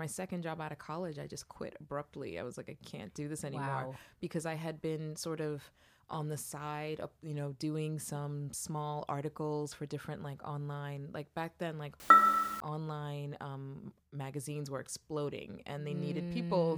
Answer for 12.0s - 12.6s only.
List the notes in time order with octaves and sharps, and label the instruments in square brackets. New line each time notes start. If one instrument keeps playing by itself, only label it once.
[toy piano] E6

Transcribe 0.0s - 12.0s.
second job out of college, I just quit abruptly. I was like, I can't do this anymore wow. because I had been sort of on the side, you know, doing some small articles for different like online, like back then, like